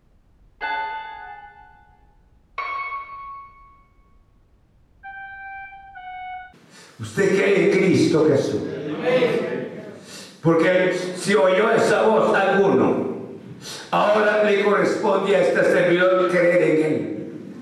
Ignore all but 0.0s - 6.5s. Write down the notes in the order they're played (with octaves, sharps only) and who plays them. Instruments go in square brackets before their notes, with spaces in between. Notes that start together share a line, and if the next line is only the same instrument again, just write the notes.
[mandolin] G#4 F#5 A5
C#6
[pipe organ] G5
F#5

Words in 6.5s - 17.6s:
Usted cree en Cristo Jesús. Porque si oyó esa voz alguno, ahora le corresponde a este servidor creer en él.